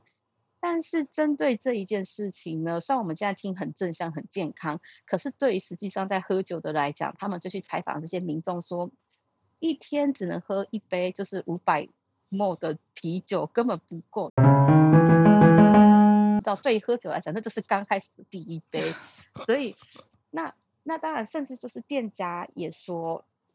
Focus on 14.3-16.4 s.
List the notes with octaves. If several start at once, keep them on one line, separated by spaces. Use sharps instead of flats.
C3
C#3
D#3
E3
E3
G#3
E3
G#3
G#3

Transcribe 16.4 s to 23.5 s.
到对喝酒来讲，那就是刚开始的第一杯。所以，那那当然，甚至就是店家也说，